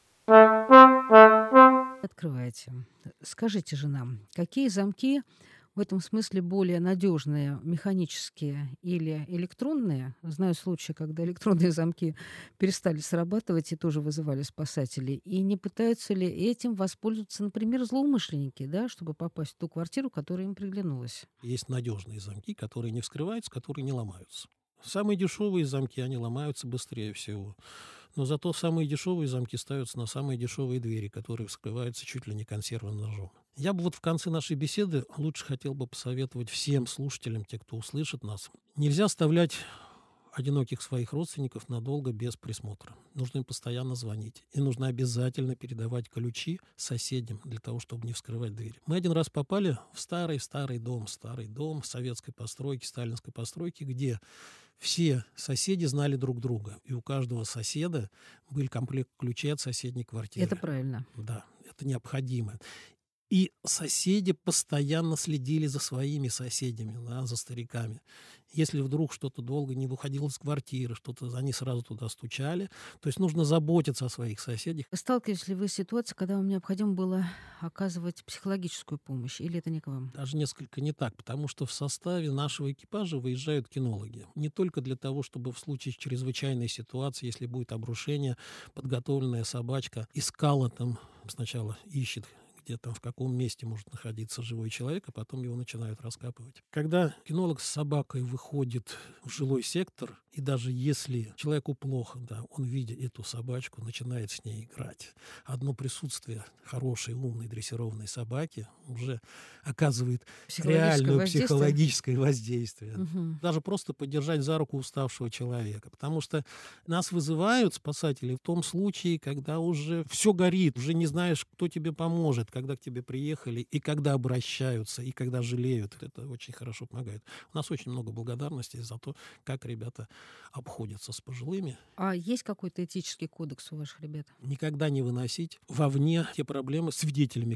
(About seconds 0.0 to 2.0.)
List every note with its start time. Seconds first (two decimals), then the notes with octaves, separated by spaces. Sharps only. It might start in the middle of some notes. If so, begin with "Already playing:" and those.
0.30 A3
0.71 C4
1.12 A3
1.54 C4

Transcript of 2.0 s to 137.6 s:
открываете. Скажите же нам, какие замки в этом смысле более надежные, механические или электронные? Знаю случаи, когда электронные замки перестали срабатывать и тоже вызывали спасателей. И не пытаются ли этим воспользоваться, например, злоумышленники, да, чтобы попасть в ту квартиру, которая им приглянулась? Есть надежные замки, которые не вскрываются, которые не ломаются. Самые дешевые замки, они ломаются быстрее всего. Но зато самые дешевые замки ставятся на самые дешевые двери, которые вскрываются чуть ли не консервным ножом. Я бы вот в конце нашей беседы лучше хотел бы посоветовать всем слушателям, те, кто услышит нас, нельзя оставлять одиноких своих родственников надолго без присмотра. Нужно им постоянно звонить. И нужно обязательно передавать ключи соседям для того, чтобы не вскрывать дверь. Мы один раз попали в старый-старый дом, старый дом советской постройки, сталинской постройки, где все соседи знали друг друга. И у каждого соседа был комплект ключей от соседней квартиры. Это правильно. Да, это необходимо. И соседи постоянно следили за своими соседями, да, за стариками. Если вдруг что-то долго не выходило из квартиры, что-то они сразу туда стучали. То есть нужно заботиться о своих соседях. Сталкивались ли вы с ситуацией, когда вам необходимо было оказывать психологическую помощь, или это не к вам? Даже несколько не так, потому что в составе нашего экипажа выезжают кинологи. Не только для того, чтобы в случае чрезвычайной ситуации, если будет обрушение, подготовленная собачка искала там, сначала ищет где там, в каком месте может находиться живой человек, а потом его начинают раскапывать. Когда кинолог с собакой выходит в жилой сектор, и даже если человеку плохо, да, он, видя эту собачку, начинает с ней играть. Одно присутствие хорошей, умной, дрессированной собаки уже оказывает Психологическое реальное воздействие? психологическое воздействие. Мгм. Даже просто поддержать за руку уставшего человека. Потому что нас вызывают спасатели в том случае, когда уже все горит, уже не знаешь, кто тебе поможет, когда к тебе приехали, и когда обращаются, и когда жалеют. Это очень хорошо помогает. У нас очень много благодарности за то, как ребята обходятся с пожилыми. А есть какой-то этический кодекс у ваших ребят? Никогда не выносить вовне те проблемы, свидетелями